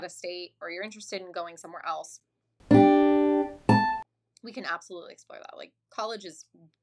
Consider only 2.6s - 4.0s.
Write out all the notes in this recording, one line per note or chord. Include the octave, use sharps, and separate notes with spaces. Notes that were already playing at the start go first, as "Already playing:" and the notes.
D4 G4
A5